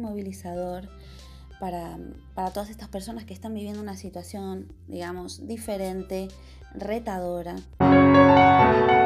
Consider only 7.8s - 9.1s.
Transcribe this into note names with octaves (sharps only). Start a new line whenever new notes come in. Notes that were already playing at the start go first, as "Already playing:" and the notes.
Already playing: F#2 C#3 F#3 F#5
C#5
C#5
A5
F#5
B2 A3 A5
F#5